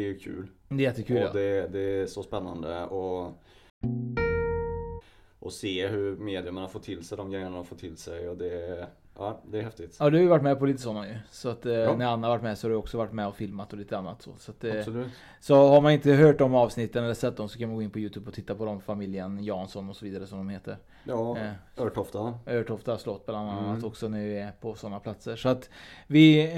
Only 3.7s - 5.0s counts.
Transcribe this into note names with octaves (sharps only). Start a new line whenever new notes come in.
B2 A#3 C4
F1 E2 A#4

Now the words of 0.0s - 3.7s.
ju kul. Det är jättekul Och ja. det, det är så spännande och,